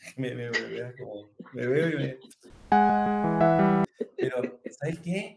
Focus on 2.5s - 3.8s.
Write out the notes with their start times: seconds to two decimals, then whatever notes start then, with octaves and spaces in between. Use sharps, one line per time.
2.72 G#3 F#5 G#5
2.89 G#3
3.06 G#3
3.24 E3
3.41 E3 E5 F#5
3.59 G3